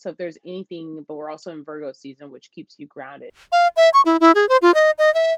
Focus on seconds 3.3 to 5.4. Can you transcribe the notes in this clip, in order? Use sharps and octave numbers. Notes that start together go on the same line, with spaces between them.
F5
E5
C#6
E4
E4
G#4
C5
F4
D#5
D#5
E5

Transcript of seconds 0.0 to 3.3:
So if there's anything, but we're also in Virgo season, which keeps you grounded.